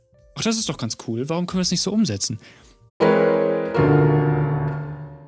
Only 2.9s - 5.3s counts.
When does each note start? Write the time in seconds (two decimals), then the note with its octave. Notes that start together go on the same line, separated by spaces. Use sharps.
3.00 E3 G#3 C4 A#4 B4 C#5
3.74 D#1 D2 D3 F4 F#4 A#4